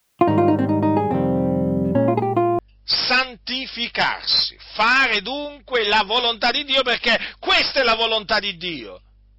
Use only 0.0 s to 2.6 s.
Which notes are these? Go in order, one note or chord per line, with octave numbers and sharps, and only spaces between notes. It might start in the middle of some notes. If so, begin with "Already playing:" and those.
F4
G#2 D#3 G3 D#4
F4
D#4
C4
D#4
D#4
G#4
F2 C3 D#3 G3 C4
A#2 G#3 C#4
F4
G#4
G4
F4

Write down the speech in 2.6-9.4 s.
santificarsi, fare dunque la volontà di Dio perché questa è la volontà di Dio,